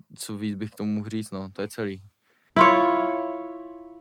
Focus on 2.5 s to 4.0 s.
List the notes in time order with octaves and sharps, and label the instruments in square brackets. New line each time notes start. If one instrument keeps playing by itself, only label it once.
[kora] E4 F4 C#5